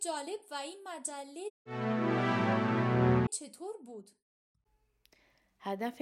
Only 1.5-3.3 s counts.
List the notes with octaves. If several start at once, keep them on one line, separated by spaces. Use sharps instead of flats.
B2 A3 F#4 A4
B2 G3 E4 G4
A2 F#3 A3
B2 A3
E2 B2 F#3